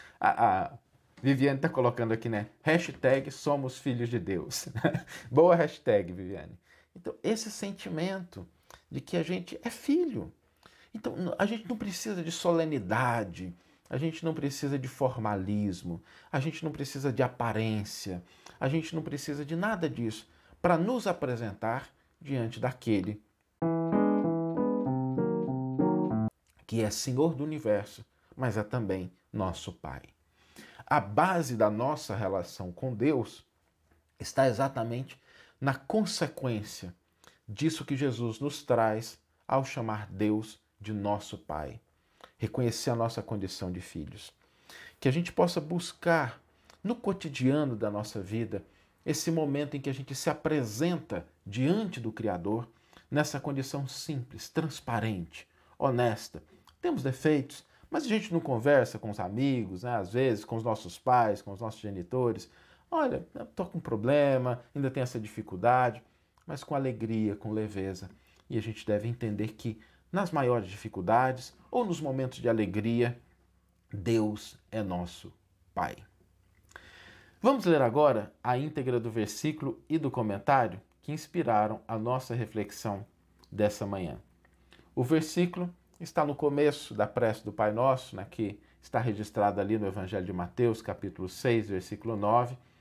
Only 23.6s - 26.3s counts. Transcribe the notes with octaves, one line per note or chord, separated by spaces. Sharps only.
E3
G#3 B3 D4
E3
G#3 B3 D4
C3
D#3 F#3 A#3
C3
D#3 F#3 A#3
A2